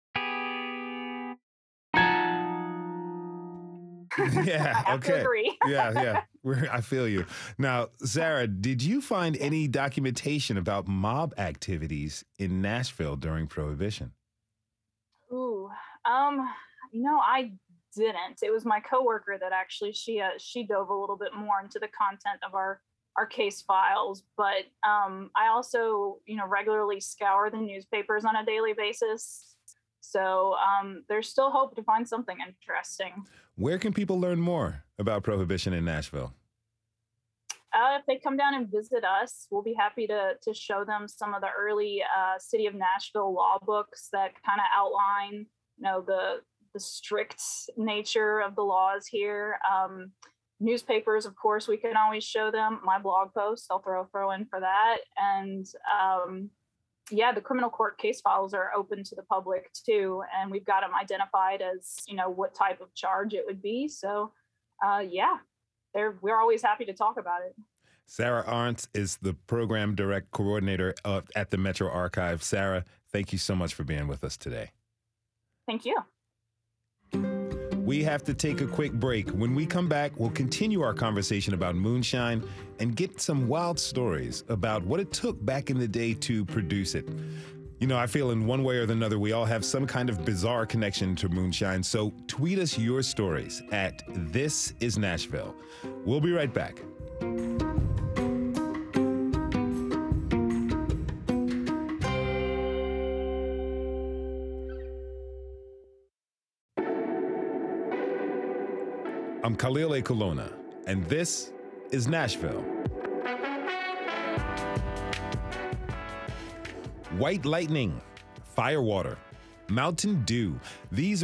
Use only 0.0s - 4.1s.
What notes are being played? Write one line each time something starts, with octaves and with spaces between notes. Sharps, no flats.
B3 G4 G#4
F3 F#3 D#4 F4 F#5 A5 A#5 G#6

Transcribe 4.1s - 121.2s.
Yeah, okay. agree. yeah, yeah. We're, I feel you. Now, Sarah, did you find any documentation about mob activities in Nashville during Prohibition? Ooh, um, you know, I didn't. It was my coworker that actually she uh, she dove a little bit more into the content of our our case files. But um, I also, you know, regularly scour the newspapers on a daily basis. So um, there's still hope to find something interesting. Where can people learn more about prohibition in Nashville? Uh, if they come down and visit us, we'll be happy to to show them some of the early uh, city of Nashville law books that kind of outline, you know, the the strict nature of the laws here. Um, newspapers, of course, we can always show them. My blog post, I'll throw throw in for that. And um, yeah, the criminal court case files are open to the public too, and we've got them identified as you know what type of charge it would be. So uh, yeah, we're always happy to talk about it. Sarah Arntz is the program direct coordinator of, at the Metro Archive. Sarah, thank you so much for being with us today. Thank you. We have to take a quick break. When we come back, we'll continue our conversation about moonshine and get some wild stories about what it took back in the day to produce it. You know, I feel in one way or another, we all have some kind of bizarre connection to moonshine. So tweet us your stories at This Is Nashville. We'll be right back. I'm Khalil Ekulona, and this is Nashville. White Lightning, Firewater, Mountain Dew. These